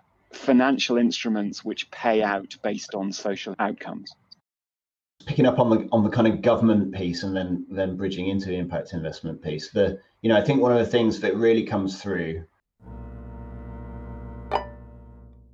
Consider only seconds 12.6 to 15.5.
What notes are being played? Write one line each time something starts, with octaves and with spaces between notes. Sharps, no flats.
B1 A#2
D5 G5 B5